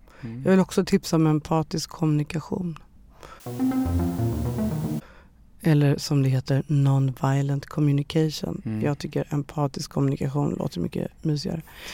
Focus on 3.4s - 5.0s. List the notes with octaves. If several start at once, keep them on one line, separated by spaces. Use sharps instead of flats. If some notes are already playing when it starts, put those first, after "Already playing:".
B2
C4
C4
F2
F3
A#2
D#2
B2
A3
D#3
D#2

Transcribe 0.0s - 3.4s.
Mm. Jag vill också tipsa om empatisk kommunikation.